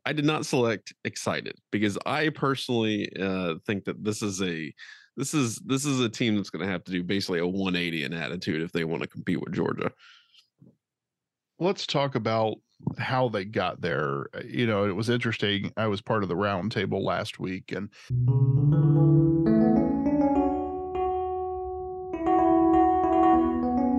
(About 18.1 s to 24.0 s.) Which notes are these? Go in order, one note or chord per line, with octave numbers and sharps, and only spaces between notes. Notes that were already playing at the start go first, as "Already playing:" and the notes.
Already playing: B2
C#3
D3
E3
D3
E3
A3
B3
C#4
D4
C#4
F#4
F#4
E4
F#4
E4
F#4
E4
F#4
F#4
B3
B3
C#4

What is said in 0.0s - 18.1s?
I did not select excited because I personally uh, think that this is a this is this is a team that's going to have to do basically a 180 in attitude if they want to compete with Georgia. Let's talk about how they got there. Uh, you know, it was interesting. I was part of the roundtable last week, and